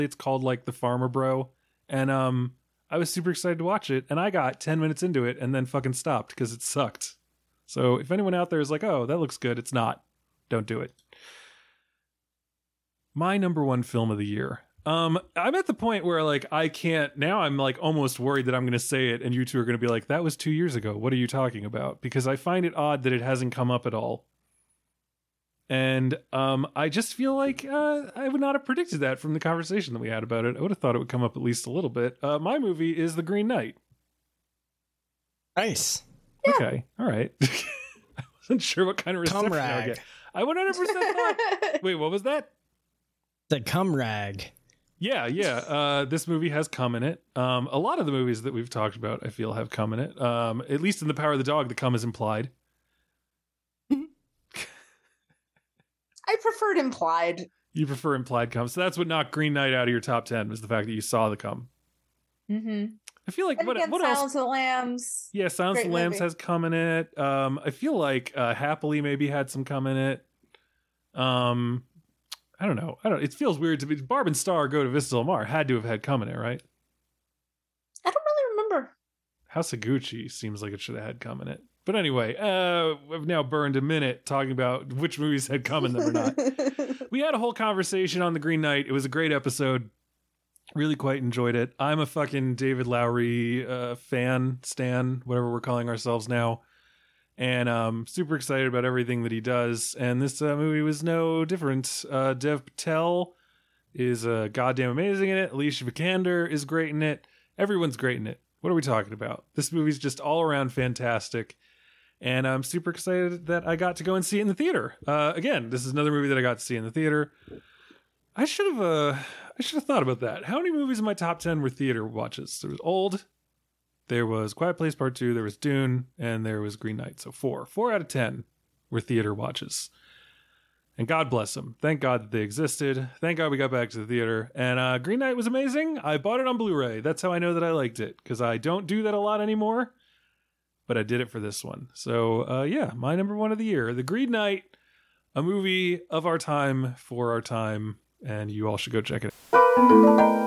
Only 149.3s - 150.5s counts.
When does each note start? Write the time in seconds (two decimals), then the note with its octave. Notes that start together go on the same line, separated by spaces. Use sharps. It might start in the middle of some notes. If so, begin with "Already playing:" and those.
149.53 A#4 B4 F5 D6
149.77 B3 C4
149.90 A3 E4 A4
150.03 D5 A5
150.18 D#5 G5 A#5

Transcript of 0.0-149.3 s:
It's called like The Pharma Bro. And um I was super excited to watch it and I got 10 minutes into it and then fucking stopped because it sucked. So if anyone out there is like, "Oh, that looks good." It's not. Don't do it my number one film of the year. Um, I'm at the point where like I can't now. I'm like almost worried that I'm going to say it, and you two are going to be like, "That was two years ago. What are you talking about?" Because I find it odd that it hasn't come up at all. And um, I just feel like uh, I would not have predicted that from the conversation that we had about it. I would have thought it would come up at least a little bit. Uh, my movie is The Green Knight. Nice. Okay, all right. I wasn't sure what kind of reception I would Comrade. get. I 100 percent thought. Wait, what was that? The cum rag. Yeah, yeah. Uh, this movie has cum in it. Um, a lot of the movies that we've talked about, I feel, have cum in it. Um, at least in The Power of the Dog, the cum is implied. I preferred implied. You prefer implied cum, so that's what knocked Green Knight out of your top ten was the fact that you saw the cum. Mm-hmm. I feel like And what again, what Silence else? of the Lambs. Yeah, Silence of the Lambs movie. has cum in it. Um, I feel like uh, Happily maybe had some cum in it. Um, I don't know. I don't. It feels weird to be Barb and Star go to Vista Del Mar had to have had cum in it, right? I don't really remember. House of Gucci seems like it should have had cum in it. But anyway, uh, I've now burned a minute talking about which movies had cum in them or not. we had a whole conversation on the Green Knight. It was a great episode. Really quite enjoyed it. I'm a fucking David Lowery uh, fan, stan, whatever we're calling ourselves now. And um, super excited about everything that he does. And this uh, movie was no different. Uh, Dev Patel is uh, goddamn amazing in it. Alicia Vikander is great in it. Everyone's great in it. What are we talking about? This movie's just all around fantastic. And I'm super excited that I got to go and see it in the theater. Uh, again, this is another movie that I got to see in the theater. I should have uh, I should have thought about that. How many movies in my top ten were theater watches? There was Old, there was Quiet Place Part Two, there was Dune, and there was Green Knight. So four, four out of ten were theater watches. And God bless them. Thank God that they existed. Thank God we got back to the theater. And uh, Green Knight was amazing. I bought it on Blu-ray. That's how I know that I liked it because I don't do that a lot anymore. But I did it for this one. So uh, yeah, my number one of the year, The Green Knight, a movie of our time for our time, and you all should go check it